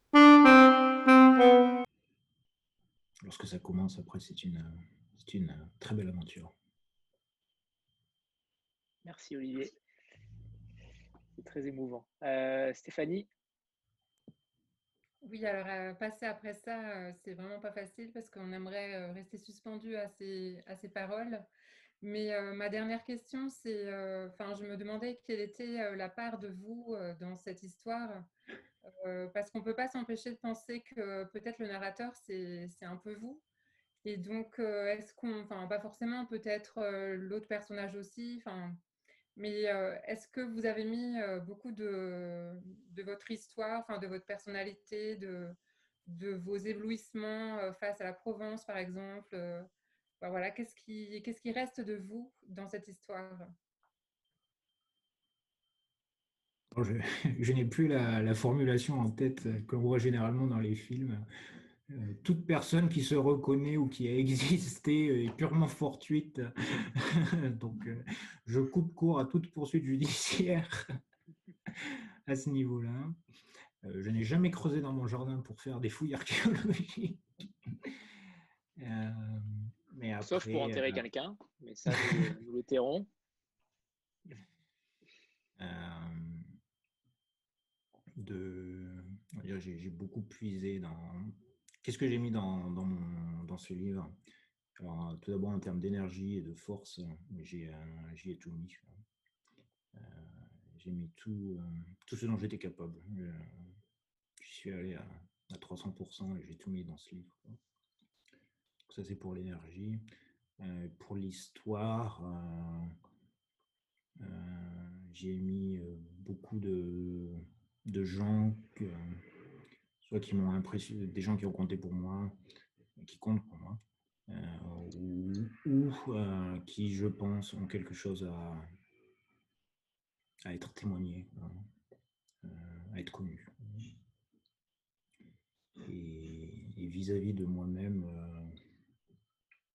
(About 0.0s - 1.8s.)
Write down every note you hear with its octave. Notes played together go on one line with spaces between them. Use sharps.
D4
C4
C4
B3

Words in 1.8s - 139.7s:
lorsque ça commence, après, c'est une, une très belle aventure. Merci Olivier. C'est très émouvant. Euh, Stéphanie Oui, alors euh, passer après ça, euh, c'est vraiment pas facile parce qu'on aimerait rester suspendu à ces, à ces paroles. Mais ma dernière question, c'est, enfin, je me demandais quelle était la part de vous dans cette histoire parce qu'on ne peut pas s'empêcher de penser que peut-être le narrateur, c'est un peu vous. Et donc, est-ce qu'on, enfin, pas forcément, peut-être l'autre personnage aussi, enfin, mais est-ce que vous avez mis beaucoup de, votre histoire, de votre personnalité, de, vos éblouissements face à la Provence, par exemple Voilà, qu'est-ce qui, qu'est-ce qui reste de vous dans cette histoire? Je, n'ai plus la, formulation en tête qu'on voit généralement dans les films. Euh, toute personne qui se reconnaît ou qui a existé est purement fortuite. Donc, euh, je coupe court à toute poursuite judiciaire à ce niveau-là. Euh, je n'ai jamais creusé dans mon jardin pour faire des fouilles archéologiques. mais Sauf pour enterrer quelqu'un, mais ça, nous, le tairons. de, j'ai beaucoup puisé dans. Qu'est-ce que j'ai mis dans, dans, ce livre? Alors, tout d'abord en termes d'énergie et de force, j'y ai tout mis. Euh, j'ai mis tout, euh, tout ce dont j'étais capable. Je, suis allé à, à 300% et j'ai tout mis dans ce livre. ça, c'est pour l'énergie. Euh, pour l'histoire, j'ai mis beaucoup de de gens que, soit qui m'ont impressionné, des gens qui ont compté pour moi, qui comptent pour moi, euh, ou, euh, qui, je pense, ont quelque chose à, à être témoigné, hein, euh, à être connu. Et vis-à-vis de moi-même,